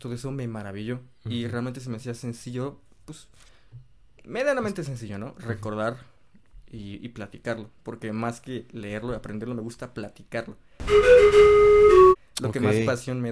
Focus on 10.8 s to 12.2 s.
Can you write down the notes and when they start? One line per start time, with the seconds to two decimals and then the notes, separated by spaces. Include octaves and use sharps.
10.88 G#4
11.02 B4
11.17 G#4
11.31 G#4
11.89 F#4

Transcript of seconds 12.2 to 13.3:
Lo que más pasión me